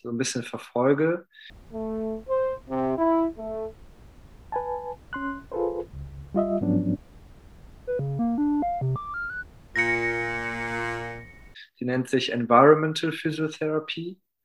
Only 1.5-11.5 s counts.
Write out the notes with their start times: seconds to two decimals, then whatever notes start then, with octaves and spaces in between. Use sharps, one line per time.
1.74 A3
2.29 C5
2.69 C3
2.98 E4
3.38 A3
4.52 B4 G#5 A5
5.13 C#4 C6 F#6
5.52 F4 G#4 A4 B4 C5
5.93 C#2
6.34 G3 F4 D#5 E5
6.61 G#2 F3 F#3 B3 C#4 D4
7.87 B4
7.99 C#3
8.19 A#3
8.38 D4
8.62 F5
8.81 C3
8.96 D6
9.14 F6
9.30 F#6
9.76 A#2 A#6 C#7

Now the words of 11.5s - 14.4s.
Die nennt sich Environmental Physiotherapy.